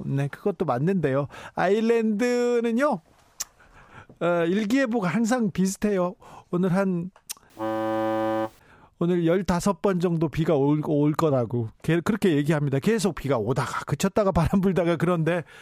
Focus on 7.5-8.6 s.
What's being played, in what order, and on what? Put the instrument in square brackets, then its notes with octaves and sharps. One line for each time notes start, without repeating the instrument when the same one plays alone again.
[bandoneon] A2